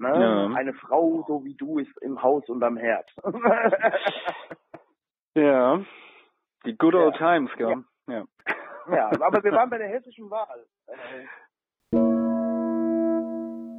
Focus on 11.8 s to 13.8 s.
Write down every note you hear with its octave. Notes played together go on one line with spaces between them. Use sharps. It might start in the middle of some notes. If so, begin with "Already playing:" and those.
A#3 E4 C#5